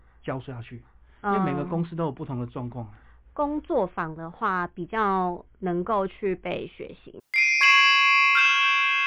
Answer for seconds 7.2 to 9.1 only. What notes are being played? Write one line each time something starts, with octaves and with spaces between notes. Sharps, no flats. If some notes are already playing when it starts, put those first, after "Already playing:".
C7 D7 D#7
C#6 G#6 C7 D7 E7 F#7
F6 G6 E7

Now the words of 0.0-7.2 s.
教下去，因为每个嗯公司都有不同的状况。工作坊的话，比较能够去被学习。